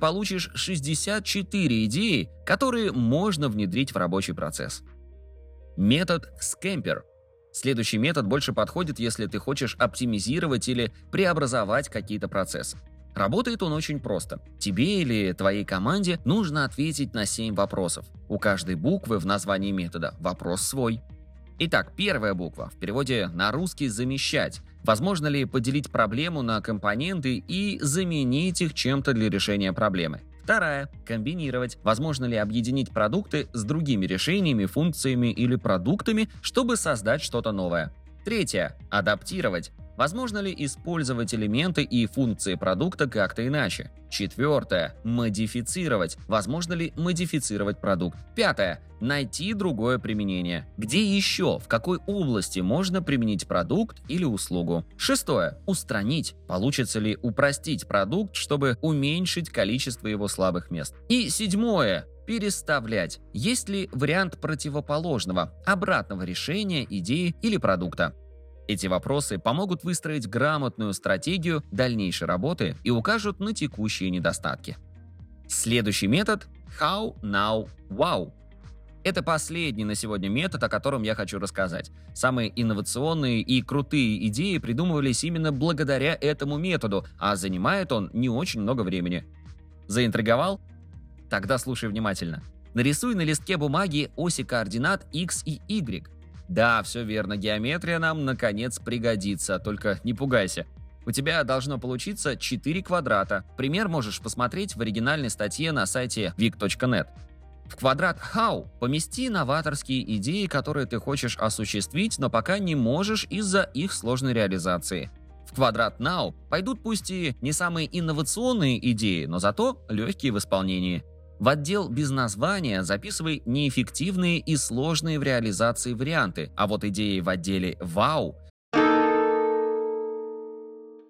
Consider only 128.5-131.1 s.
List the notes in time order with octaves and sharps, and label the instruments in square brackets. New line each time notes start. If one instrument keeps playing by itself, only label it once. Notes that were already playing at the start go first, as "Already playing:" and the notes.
[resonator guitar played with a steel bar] A#3 D#4 A4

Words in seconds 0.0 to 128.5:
получишь 64 идеи, которые можно внедрить в рабочий процесс. Метод Scamper– Следующий метод больше подходит, если ты хочешь оптимизировать или преобразовать какие-то процессы. Работает он очень просто. Тебе или твоей команде нужно ответить на 7 вопросов. У каждой буквы в названии метода вопрос свой. Итак, первая буква, в переводе на русский «замещать». Возможно ли поделить проблему на компоненты и заменить их чем-то для решения проблемы? Вторая– комбинировать. Возможно ли объединить продукты с другими решениями, функциями или продуктами, чтобы создать что-то новое? Третья– адаптировать. Возможно ли использовать элементы и функции продукта как-то иначе? Четвертое. Модифицировать. Возможно ли модифицировать продукт? Пятое. Найти другое применение. Где еще, в какой области можно применить продукт или услугу? Шестое. Устранить. Получится ли упростить продукт, чтобы уменьшить количество его слабых мест? И седьмое переставлять. Есть ли вариант противоположного, обратного решения идеи или продукта? Эти вопросы помогут выстроить грамотную стратегию дальнейшей работы и укажут на текущие недостатки. Следующий метод– How, Now, Wow. Это последний на сегодня метод, о котором я хочу рассказать. Самые инновационные и крутые идеи придумывались именно благодаря этому методу, а занимает он не очень много времени. Заинтриговал? Тогда слушай внимательно. Нарисуй на листке бумаги оси координат x и y. Да, все верно, геометрия нам наконец пригодится, только не пугайся. У тебя должно получиться 4 квадрата. Пример можешь посмотреть в оригинальной статье на сайте vic.net. В квадрат How помести новаторские идеи, которые ты хочешь осуществить, но пока не можешь из-за их сложной реализации. В квадрат Now пойдут пусть и не самые инновационные идеи, но зато легкие в исполнении– в отдел без названия записывай неэффективные и сложные в реализации варианты, а вот идеи в отделе «Вау»